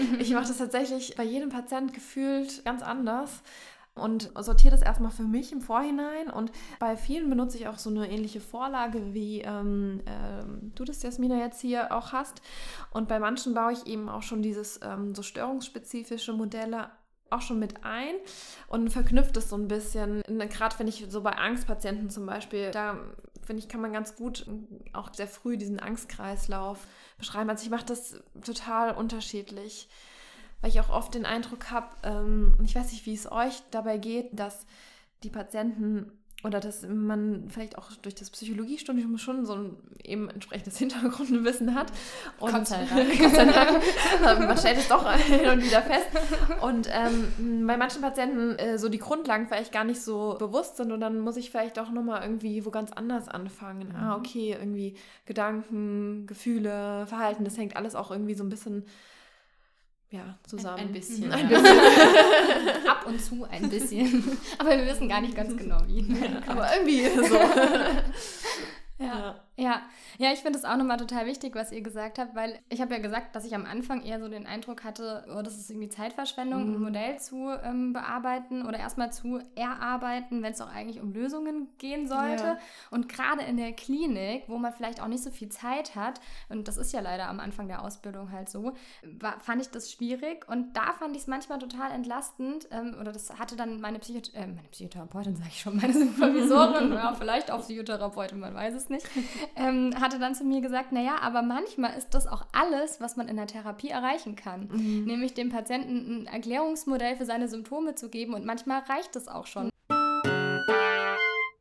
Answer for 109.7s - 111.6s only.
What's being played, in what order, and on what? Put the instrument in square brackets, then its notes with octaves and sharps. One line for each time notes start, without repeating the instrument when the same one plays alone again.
[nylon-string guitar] D4 [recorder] E6
[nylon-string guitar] C#3 F#3 [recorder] F#6
[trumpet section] G3 [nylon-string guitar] A4 F5
[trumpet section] C6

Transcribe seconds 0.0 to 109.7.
ich mache das tatsächlich bei jedem Patient gefühlt ganz anders und sortiere das erstmal für mich im Vorhinein. Und bei vielen benutze ich auch so eine ähnliche Vorlage, wie ähm, ähm, du das, Jasmina, jetzt hier auch hast. Und bei manchen baue ich eben auch schon dieses ähm, so störungsspezifische Modelle auch schon mit ein und verknüpft es so ein bisschen. Gerade finde ich so bei Angstpatienten zum Beispiel, da finde ich, kann man ganz gut auch sehr früh diesen Angstkreislauf beschreiben. Also ich mache das total unterschiedlich weil ich auch oft den Eindruck habe, ähm, ich weiß nicht, wie es euch dabei geht, dass die Patienten oder dass man vielleicht auch durch das Psychologiestudium schon so ein eben entsprechendes Hintergrundwissen hat. Und Gott sei Dank. Gott sei Dank. man stellt es doch hin und wieder fest. Und ähm, bei manchen Patienten äh, so die Grundlagen vielleicht gar nicht so bewusst sind und dann muss ich vielleicht auch nochmal irgendwie wo ganz anders anfangen. Ah, mhm. Ah, okay, irgendwie Gedanken, Gefühle, Verhalten, das hängt alles auch irgendwie so ein bisschen ja, zusammen. Ein, ein bisschen. Ein bisschen. Ab und zu ein bisschen. Aber wir wissen gar nicht ganz genau wie. Ja, aber irgendwie so. ja. ja. Ja, ich finde es auch nochmal total wichtig, was ihr gesagt habt, weil ich habe ja gesagt, dass ich am Anfang eher so den Eindruck hatte, oh, das ist irgendwie Zeitverschwendung, mhm. ein Modell zu ähm, bearbeiten oder erstmal zu erarbeiten, wenn es doch eigentlich um Lösungen gehen sollte. Ja. Und gerade in der Klinik, wo man vielleicht auch nicht so viel Zeit hat, und das ist ja leider am Anfang der Ausbildung halt so, war, fand ich das schwierig. Und da fand ich es manchmal total entlastend, ähm, oder das hatte dann meine, Psycho äh, meine Psychotherapeutin, sage ich schon, meine Supervisorin, ja, vielleicht auch Psychotherapeutin, man weiß es nicht, ähm, hatte dann zu mir gesagt, naja, aber manchmal ist das auch alles, was man in der Therapie erreichen kann. Mhm. Nämlich dem Patienten ein Erklärungsmodell für seine Symptome zu geben und manchmal reicht es auch schon.